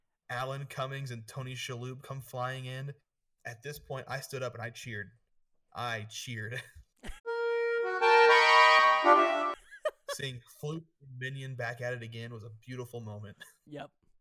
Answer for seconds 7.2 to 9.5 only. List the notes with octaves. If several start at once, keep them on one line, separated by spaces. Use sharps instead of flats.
A#4
F#4
A#4 G5 A5
D#5 G5 A#5 B5 C#6
D4 F4 G4
E5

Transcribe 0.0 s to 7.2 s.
Alan Cummings and Tony Shalhoub come flying in. At this point, I stood up and I cheered. I cheered.